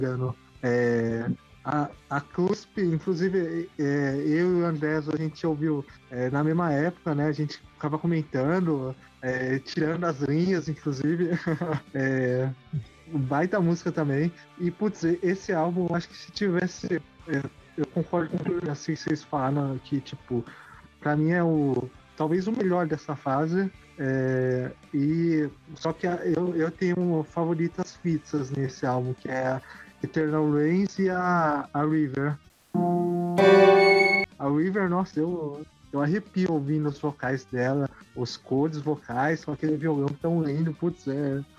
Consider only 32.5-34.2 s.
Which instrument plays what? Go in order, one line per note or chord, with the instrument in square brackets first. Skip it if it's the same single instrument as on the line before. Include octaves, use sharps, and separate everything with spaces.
[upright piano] F3
[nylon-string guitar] G3 [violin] F#4 D5
[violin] C#7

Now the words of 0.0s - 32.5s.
engano. É, a, a Cusp, inclusive, é, eu e o Andrés, a gente ouviu é, na mesma época, né? A gente ficava comentando, é, tirando as linhas, inclusive. é, baita música também. E, putz, esse álbum, acho que se tivesse. é, eu concordo com o que assim, vocês falaram que, tipo, pra mim é o. Talvez o melhor dessa fase. É, e só que eu, eu tenho favoritas fixas nesse álbum, que é Eternal Rains e a, a River.